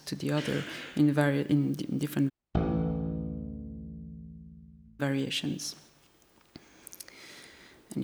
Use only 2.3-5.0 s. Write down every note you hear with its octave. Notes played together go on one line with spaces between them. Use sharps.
A1 D2 E3